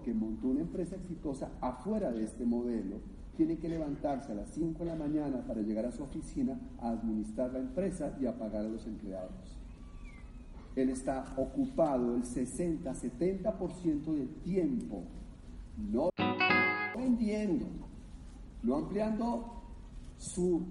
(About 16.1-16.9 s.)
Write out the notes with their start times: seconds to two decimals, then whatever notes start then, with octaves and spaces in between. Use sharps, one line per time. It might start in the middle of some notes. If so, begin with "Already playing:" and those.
16.19 G#2 F#3 B3
16.40 F#4
16.49 G#2 F#3 B3 G#4